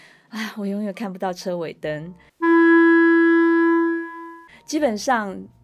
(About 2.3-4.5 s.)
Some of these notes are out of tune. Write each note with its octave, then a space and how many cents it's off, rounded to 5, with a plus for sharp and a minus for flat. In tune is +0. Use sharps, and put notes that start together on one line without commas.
E4 +20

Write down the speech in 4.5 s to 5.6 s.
基本上。